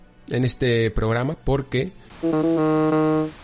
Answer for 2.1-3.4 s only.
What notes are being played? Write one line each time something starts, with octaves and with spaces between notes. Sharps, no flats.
E3
D#3
E3
D#3
D#3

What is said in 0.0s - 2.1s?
en este programa porque